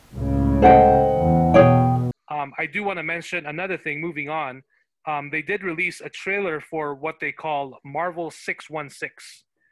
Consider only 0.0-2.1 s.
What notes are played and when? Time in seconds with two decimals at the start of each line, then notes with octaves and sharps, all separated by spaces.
0.12 C#2 A2 C#3
0.62 A4 C5 D#5 F#5 G5
1.13 E2
1.54 B2 G#4 C#5 G5